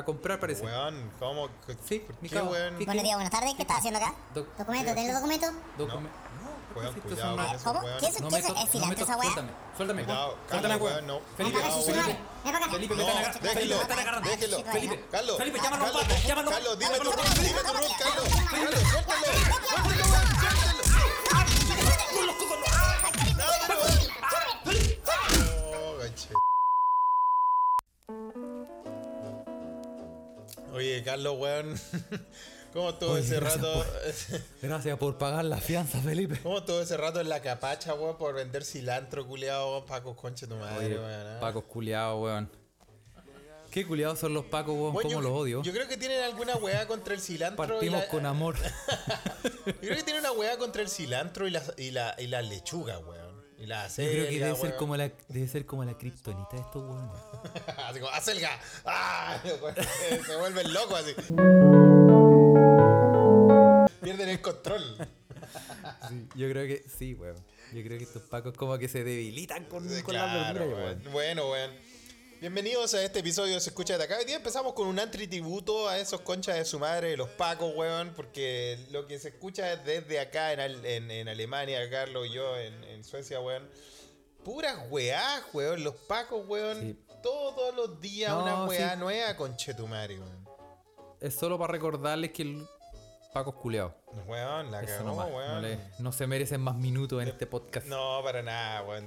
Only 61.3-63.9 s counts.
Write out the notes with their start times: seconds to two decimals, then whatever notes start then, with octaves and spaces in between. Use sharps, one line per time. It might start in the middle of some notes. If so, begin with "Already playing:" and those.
Already playing: E3
61.38 F#3 C#5
61.61 D3
61.73 B4
61.85 D3
62.09 A3 A4
62.32 C#4
62.55 C#4
62.79 A2 B4
63.02 B3
63.14 A4
63.26 G#3
63.49 C#4 C#5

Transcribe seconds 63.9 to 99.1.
Pierden el control. Sí, yo creo que sí, weón. Yo creo que estos pacos como que se debilitan con, con la Claro, verdura, weón. Bueno, weón. Bienvenidos a este episodio de Se Escucha de Acá. Hoy día empezamos con un antritributo a esos conchas de su madre, los pacos, weón, porque lo que se escucha desde acá en, en- en Alemania, Carlos y yo, en, en Suecia, weón. Puras weás, weón. Los pacos, weón. Sí. Todos los días No, una weá sí. nueva, conchetumare, weón. Es solo para recordarles que el pacos culiados. Weón, la cagó, nomás. No, weón. le- no se merecen más minutos en este podcast. No, para nada, weón.